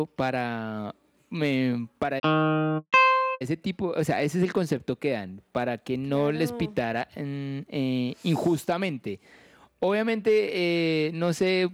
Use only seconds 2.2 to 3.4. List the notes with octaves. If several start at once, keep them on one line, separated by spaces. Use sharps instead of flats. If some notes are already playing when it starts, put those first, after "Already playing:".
D#3
C5